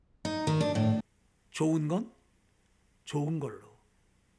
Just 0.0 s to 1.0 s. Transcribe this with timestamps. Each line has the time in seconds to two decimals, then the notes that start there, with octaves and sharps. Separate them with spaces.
0.25 D#4
0.47 D#3
0.61 D4
0.75 A2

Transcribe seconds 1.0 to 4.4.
좋은 건 좋은 걸로,